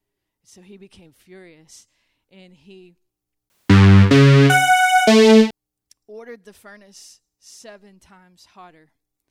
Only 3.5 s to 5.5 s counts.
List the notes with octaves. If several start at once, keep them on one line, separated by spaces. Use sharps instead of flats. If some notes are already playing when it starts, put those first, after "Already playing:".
G2
C#3
F#5
A3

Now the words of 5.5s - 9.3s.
ordered the furnace seven times hotter